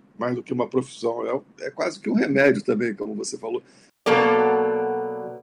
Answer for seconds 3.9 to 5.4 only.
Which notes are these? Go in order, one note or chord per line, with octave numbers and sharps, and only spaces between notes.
B2 F#3 A#3 A4 D5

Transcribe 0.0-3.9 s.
mais do que uma profissão. É, é quase que um remédio também, como você falou.